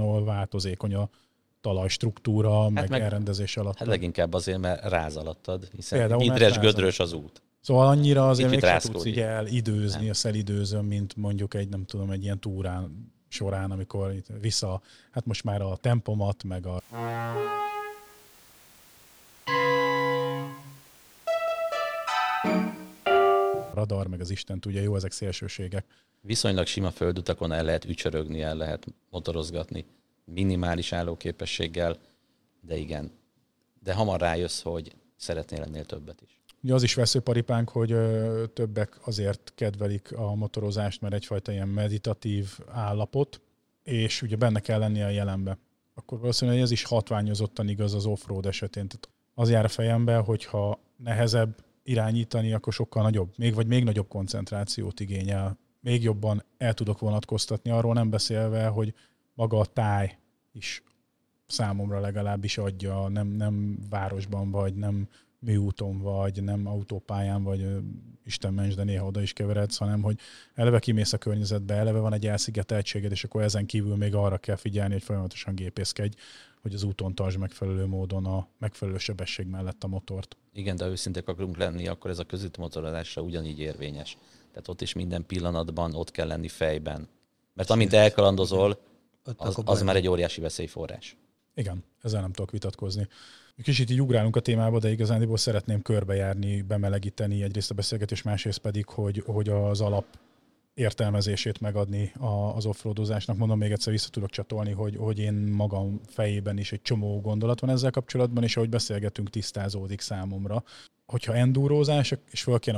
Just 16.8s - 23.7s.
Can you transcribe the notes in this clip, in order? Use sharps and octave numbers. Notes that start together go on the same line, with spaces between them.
A#2
G#4
C#3 B4 B5 C6 G#6 C7
E5
E5
D5 E5
F#5 G5 A5 B5 D#6 E6
A2 F#3 D#4 D7
G4 D5 F5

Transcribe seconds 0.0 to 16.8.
ahol változékony a talajstruktúra, hát meg, meg elrendezés alatt. Hát leginkább azért, mert ráz alattad, hiszen Például, vidres, gödrös az út. Szóval annyira azért még tudsz így elidőzni, Nem. a szelidőzön, mint mondjuk egy, nem tudom, egy ilyen túrán során, amikor itt vissza, hát most már a tempomat, meg a